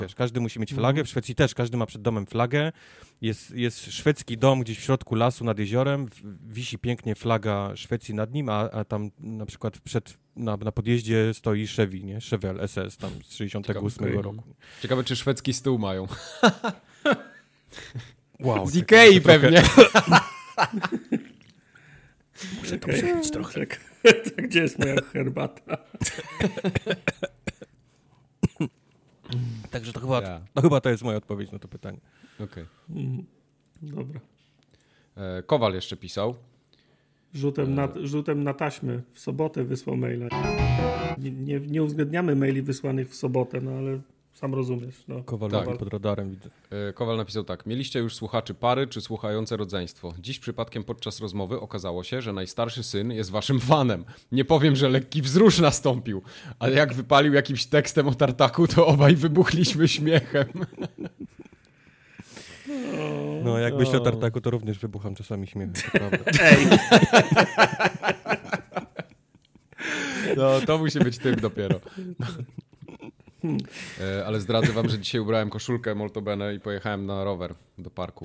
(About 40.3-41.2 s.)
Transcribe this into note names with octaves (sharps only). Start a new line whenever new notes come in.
C#2 F#3 E4 A5
D#3 F3 G#3 F5 G#5
D2 B2 D#3 F5 G#5
D#2 D#3 B3
D2 D#3 E3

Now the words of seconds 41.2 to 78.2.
Nie, nie, nie uwzględniamy maili wysłanych w sobotę, no ale sam rozumiesz. No. Kowal Tak. pod radarem widzę. E, Kowal napisał tak. Mieliście już słuchaczy pary czy słuchające rodzeństwo. Dziś przypadkiem podczas rozmowy okazało się, że najstarszy syn jest waszym fanem. Nie powiem, że lekki wzrusz nastąpił, ale jak wypalił jakimś tekstem o tartaku, to obaj wybuchliśmy śmiechem. No, jak myślę o tartaku, to również wybucham czasami śmiechem. Ej, No, to musi być tym dopiero. E, Ale zdradzę wam, że dzisiaj ubrałem koszulkę Moltobene i pojechałem na rower do parku.